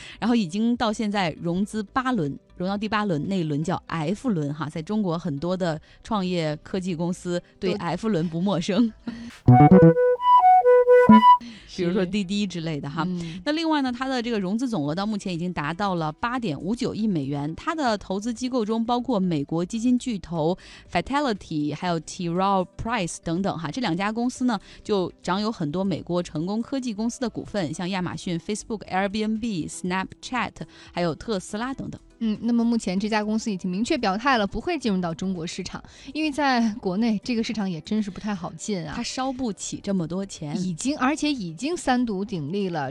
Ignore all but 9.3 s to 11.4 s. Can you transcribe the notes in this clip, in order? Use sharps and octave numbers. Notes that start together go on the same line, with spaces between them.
B2 F#5
D3
F#3 B4
E3
B4
B5
F#5
B4
B4
A3 B5